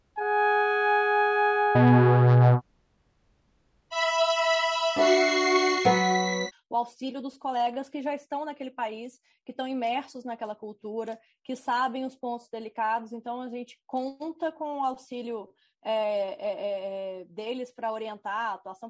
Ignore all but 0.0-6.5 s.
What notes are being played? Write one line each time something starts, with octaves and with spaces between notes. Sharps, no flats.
G#4 F#5 G#5
B2
E5 B5
D4 F#4 E5 C#6 C7
F#3 B3 B6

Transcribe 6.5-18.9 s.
o auxílio dos colegas que já estão naquele país, que estão imersos naquela cultura, que sabem os pontos delicados. Então, a gente conta com o auxílio é, é, é, deles para orientar a atuação,